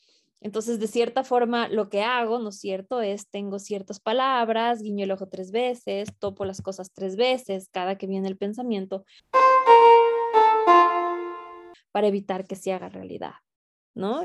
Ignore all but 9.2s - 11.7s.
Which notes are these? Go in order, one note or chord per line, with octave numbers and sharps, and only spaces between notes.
C5
A#4
A4
F4